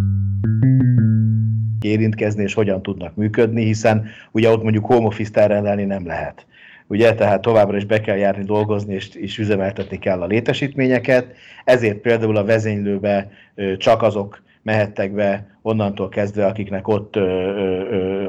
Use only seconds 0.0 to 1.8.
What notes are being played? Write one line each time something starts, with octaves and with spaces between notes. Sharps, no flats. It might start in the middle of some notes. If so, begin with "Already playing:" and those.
Already playing: G2
A2
C3
B2
A2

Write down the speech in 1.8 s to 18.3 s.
érintkezni, és hogyan tudnak működni, hiszen ugye ott mondjuk home office rendelni nem lehet. Ugye, tehát továbbra is be kell járni dolgozni, és, és üzemeltetni kell a létesítményeket. Ezért például a vezénylőbe csak azok mehettek be onnantól kezdve, akiknek ott ö, ö,